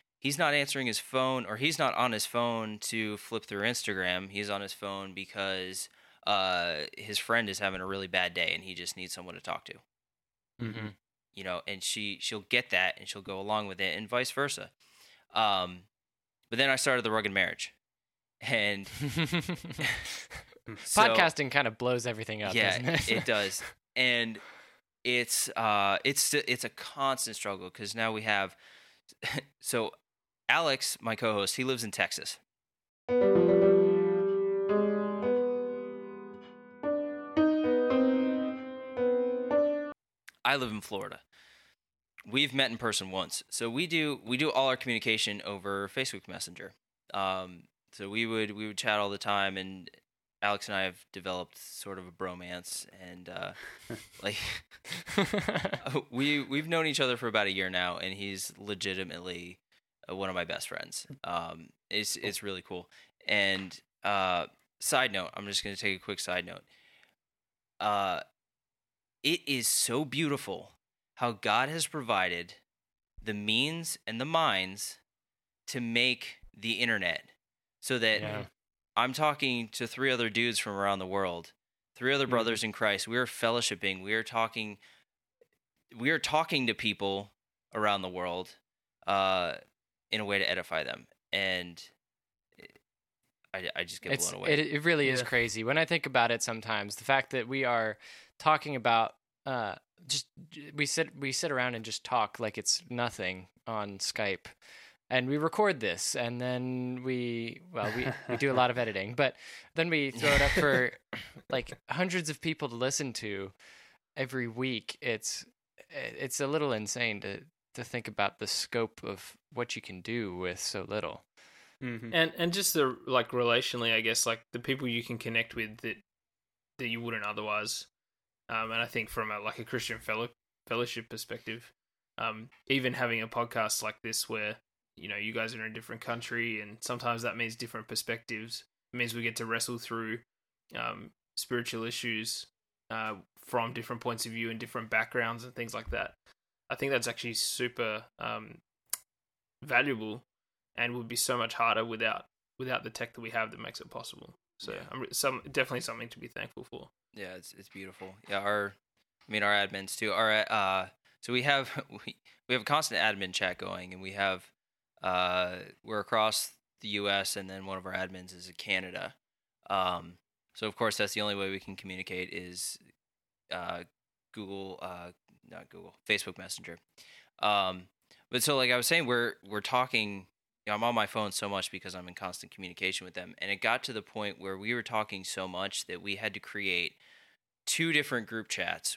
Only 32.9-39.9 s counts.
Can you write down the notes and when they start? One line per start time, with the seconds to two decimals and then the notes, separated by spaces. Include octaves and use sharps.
33.09 B3
33.21 G3
33.35 F3
33.48 G3
33.62 G3
34.69 G#3
35.22 B3
36.83 D4
37.37 D#4
37.64 B3
37.90 C4
38.97 B3
39.51 D4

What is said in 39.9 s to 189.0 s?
I live in Florida. We've met in person once, so we do we do all our communication over Facebook Messenger. Um, so we would we would chat all the time, and Alex and I have developed sort of a bromance, and uh, like we we've known each other for about a year now, and he's legitimately one of my best friends. Um, it's it's really cool. And uh, side note, I'm just gonna take a quick side note. Uh, it is so beautiful how God has provided the means and the minds to make the internet, so that Yeah. I'm talking to three other dudes from around the world, three other Mhm. brothers in Christ. We are fellowshipping. We are talking. We are talking to people around the world, uh, in a way to edify them, and I, I just get it's blown away. it, it really is crazy when I think about it. Sometimes the fact that we are talking about uh, just we sit we sit around and just talk like it's nothing on Skype, and we record this, and then we well we we do a lot of editing, but then we throw it up for like hundreds of people to listen to every week. It's it's a little insane to to think about the scope of what you can do with so little. Mhm. and and just the like relationally, I guess, like the people you can connect with that that you wouldn't otherwise. Um, and I think from a like a Christian fellow fellowship perspective, um, even having a podcast like this where you know you guys are in a different country and sometimes that means different perspectives. It means we get to wrestle through um, spiritual issues uh, from different points of view and different backgrounds and things like that. I think that's actually super um, valuable and would be so much harder without without the tech that we have that makes it possible. So Yeah. I'm some definitely something to be thankful for. Yeah, it's it's beautiful. Yeah, our I mean our admins too. Our uh so we have we, we have a constant admin chat going and we have uh we're across the US and then one of our admins is in Canada. Um so of course that's the only way we can communicate is uh Google uh not Google, Facebook Messenger. Um but so like I was saying we're we're talking you know, I'm on my phone so much because I'm in constant communication with them. And it got to the point where we were talking so much that we had to create two different group chats.